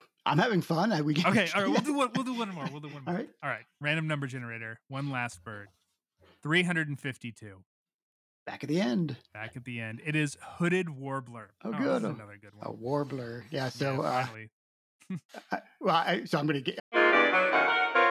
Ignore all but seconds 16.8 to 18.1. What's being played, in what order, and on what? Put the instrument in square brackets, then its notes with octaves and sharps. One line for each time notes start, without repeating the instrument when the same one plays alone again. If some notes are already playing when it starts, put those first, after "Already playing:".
[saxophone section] G#2 G#3 A#3 F4
E2 G2 D5
F#3
F#2 A2 D#3 F5 F#5
A#4 F#5
C4 F4 A#4 B4 C#5